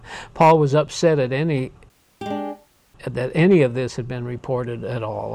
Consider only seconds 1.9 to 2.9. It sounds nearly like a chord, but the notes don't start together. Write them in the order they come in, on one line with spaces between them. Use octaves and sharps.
G4 G#3 D4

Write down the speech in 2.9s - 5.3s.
that any of this had been reported at all.